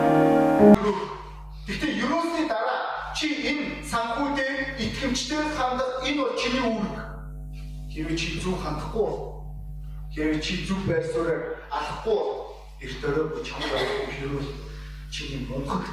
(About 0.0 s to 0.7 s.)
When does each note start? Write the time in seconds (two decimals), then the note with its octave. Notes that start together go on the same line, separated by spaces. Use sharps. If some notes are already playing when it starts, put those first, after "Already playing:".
Already playing: D#3 A#3 C#4 F4
0.59 G#3